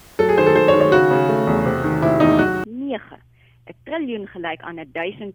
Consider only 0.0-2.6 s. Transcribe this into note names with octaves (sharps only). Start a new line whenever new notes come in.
F#3 A4
G#4
D#3 C5
A4
D#3 C5
C#5
D#3
C#5
C#3 F#4
C#3
A3
E2
C3
D#3
C3 E4
E2 D#4
F#3 F#4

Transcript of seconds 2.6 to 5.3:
9. 'n Triljoen gelyk aan 1000